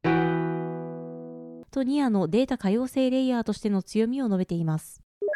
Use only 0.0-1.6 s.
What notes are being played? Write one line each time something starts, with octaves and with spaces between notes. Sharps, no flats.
E3 B3 F#4 G5